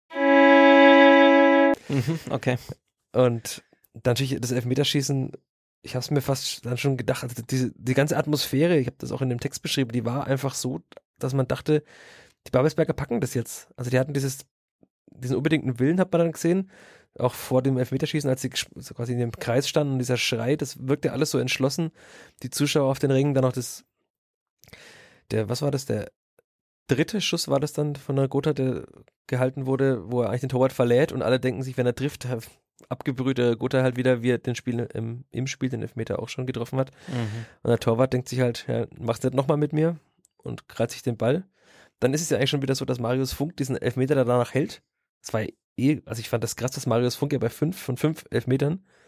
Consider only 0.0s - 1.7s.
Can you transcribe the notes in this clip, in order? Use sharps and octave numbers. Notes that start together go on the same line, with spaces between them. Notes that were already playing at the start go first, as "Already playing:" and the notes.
C#4 E4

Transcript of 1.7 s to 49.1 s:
Mhm, okay. Und dann natürlich das Elfmeterschießen, ich habe es mir fast dann schon gedacht, also die, die ganze Atmosphäre, ich habe das auch in dem Text beschrieben, die war einfach so, dass man dachte, die Babelsberger packen das jetzt. Also die hatten dieses, diesen unbedingten Willen, hat man dann gesehen, auch vor dem Elfmeterschießen, als sie quasi in dem Kreis standen und dieser Schrei, das wirkte alles so entschlossen. Die Zuschauer auf den Ringen, dann noch das, der, was war das, der dritte Schuss war das dann von der Gotha, der gehalten wurde, wo er eigentlich den Torwart verlädt und alle denken sich, wenn er trifft, abgebrühte Gotha halt wieder, wie er den Spiel im, im Spiel den Elfmeter auch schon getroffen hat. Mhm. Und der Torwart denkt sich halt, ja, machst du das nochmal mit mir und kratzt sich den Ball. Dann ist es ja eigentlich schon wieder so, dass Marius Funk diesen Elfmeter danach hält. Das war eh, also ich fand das krass, dass Marius Funk ja bei fünf von fünf Elfmetern